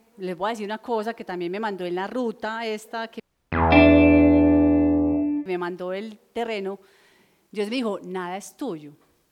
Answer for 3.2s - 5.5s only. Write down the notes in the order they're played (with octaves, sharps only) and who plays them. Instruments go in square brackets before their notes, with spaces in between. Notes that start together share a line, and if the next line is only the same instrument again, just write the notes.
[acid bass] E2
[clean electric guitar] D4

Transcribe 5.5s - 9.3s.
me mandó el terreno. Dios me dijo, nada es tuyo,